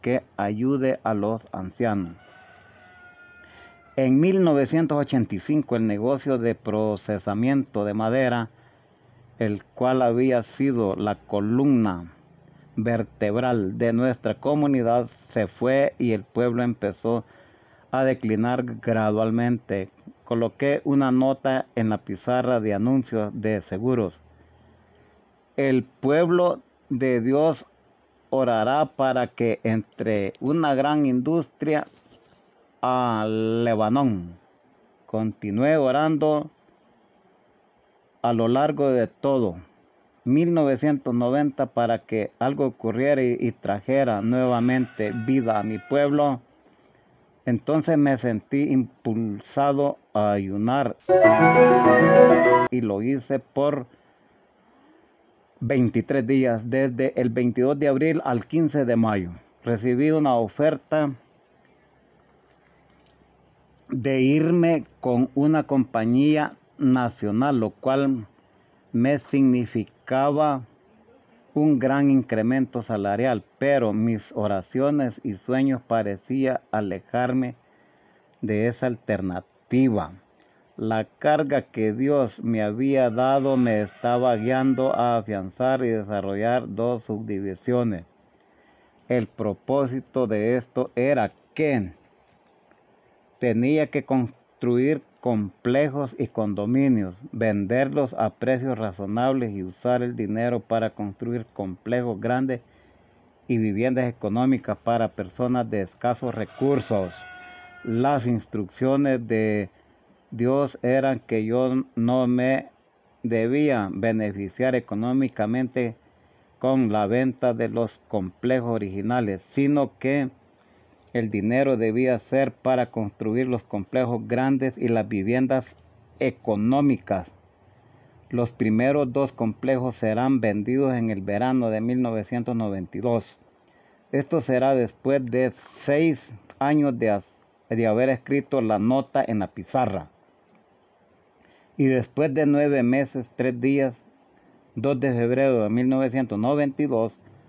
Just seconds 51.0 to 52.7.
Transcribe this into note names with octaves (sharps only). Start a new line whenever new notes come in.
F#4 C#5
E5
A2
G#5
E3 F#5
B3 G#5
F#4
A2 D#5
E3 C#5
B3
E4 D#5
E5
B2
B5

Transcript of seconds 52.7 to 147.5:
y lo hice por 23 días, desde el 22 de abril al 15 de mayo. Recibí una oferta de irme con una compañía nacional, lo cual me significaba un gran incremento salarial, pero mis oraciones y sueños parecían alejarme de esa alternativa. La carga que Dios me había dado me estaba guiando a afianzar y desarrollar dos subdivisiones. El propósito de esto era que tenía que construir complejos y condominios, venderlos a precios razonables y usar el dinero para construir complejos grandes y viviendas económicas para personas de escasos recursos. Las instrucciones de Dios eran que yo no me debía beneficiar económicamente con la venta de los complejos originales, sino que el dinero debía ser para construir los complejos grandes y las viviendas económicas. Los primeros dos complejos serán vendidos en el verano de 1992. Esto será después de seis años de, haber escrito la nota en la pizarra. Y después de nueve meses, tres días, 2 de febrero de 1992,